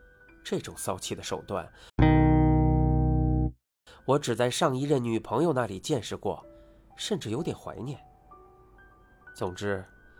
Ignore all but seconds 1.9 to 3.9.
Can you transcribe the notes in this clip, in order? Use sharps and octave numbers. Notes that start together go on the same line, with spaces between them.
B1 D#3